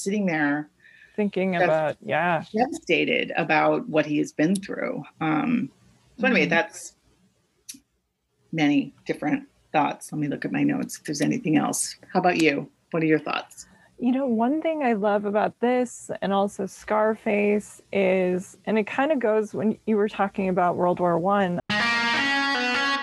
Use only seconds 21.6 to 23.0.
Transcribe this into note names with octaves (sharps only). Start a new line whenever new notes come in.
G#3
A#3
D#4
C#4
B3
C#4